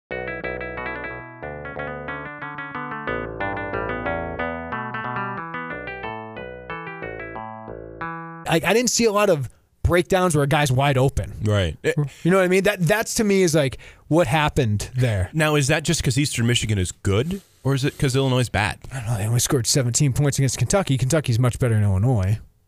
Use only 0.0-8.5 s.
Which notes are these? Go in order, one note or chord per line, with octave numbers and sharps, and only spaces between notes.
B1 F#4
E4
B1 E4
E4
B2 F#4
E4
D4
E4
B2
D2 D4
C#4
D2 C#4
B3
D3 C#4
D4
D3 C#4
C#4
D3 B3
A3
A1 B3
G2 D4
D4
A1 G3
B3
E2 C#4
E2 B3
B2 A3
A3
B2
G3
E3
B3
B1 D4
G4
A2 A4
B1 B4
E3 A4
G4
A1 F#4
E4
A2
A1
E3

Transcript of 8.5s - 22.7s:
I, I didn't see a lot of breakdowns where a guy's wide open. right. Eh, You know what I mean? That that's to me is like what happened there. Now, is that just because Eastern Michigan is good, or is it because Illinois is bad? I don't know. They only scored 17 points against Kentucky. Kentucky's much better than Illinois.